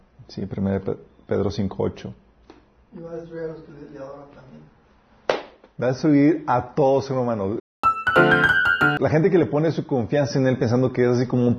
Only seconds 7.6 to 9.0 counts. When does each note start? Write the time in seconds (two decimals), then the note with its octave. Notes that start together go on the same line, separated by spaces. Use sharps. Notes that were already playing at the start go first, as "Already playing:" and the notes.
7.83 E6
8.07 F#6
8.16 D3 F3 A3 C4 F6
8.31 G6
8.44 G6
8.49 F#6
8.65 F6
8.81 D3 F6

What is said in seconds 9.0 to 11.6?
La gente que le pone su confianza en él pensando que es así como un